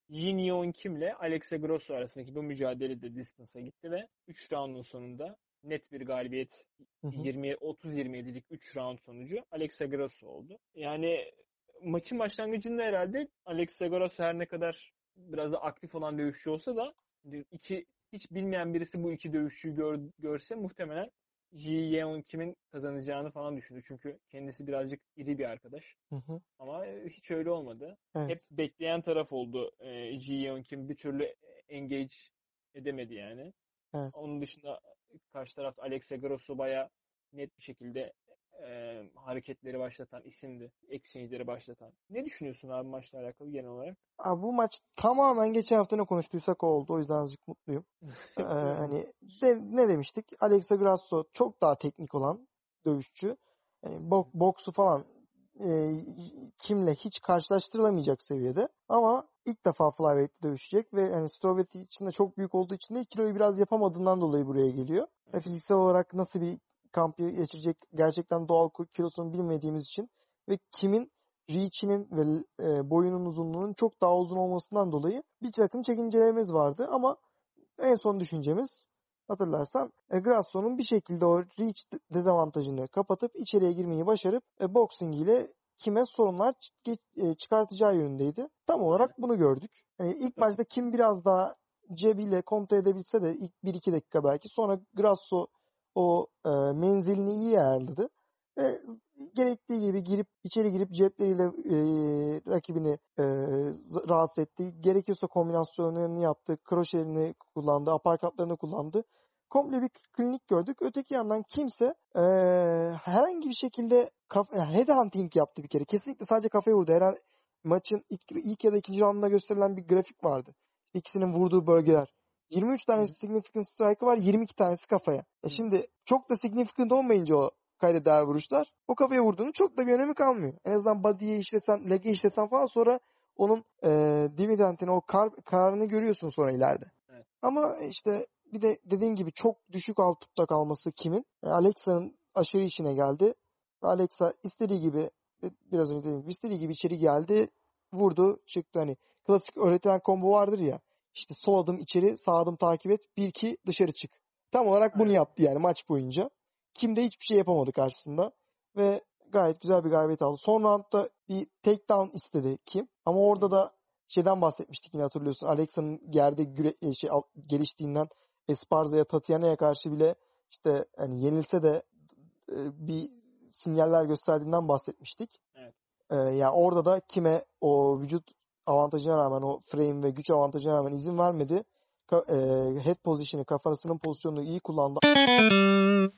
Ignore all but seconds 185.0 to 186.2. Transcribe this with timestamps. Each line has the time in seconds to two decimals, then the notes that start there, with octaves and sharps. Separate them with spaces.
185.04 D4
185.15 C#4
185.27 B3
185.38 A3
185.50 G3